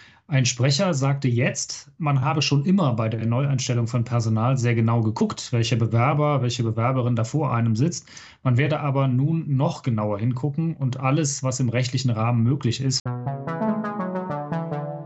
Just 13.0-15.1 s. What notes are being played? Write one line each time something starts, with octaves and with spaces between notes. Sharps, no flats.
B2
C#3
E3
A3
G#3
G#3
F#3
F#3
D3
E3
D3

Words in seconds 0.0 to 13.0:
Ein Sprecher sagte jetzt, man habe schon immer bei der Neueinstellung von Personal sehr genau geguckt, welcher Bewerber, welche Bewerberin da vor einem sitzt. Man werde aber nun noch genauer hingucken und alles, was im rechtlichen Rahmen möglich ist,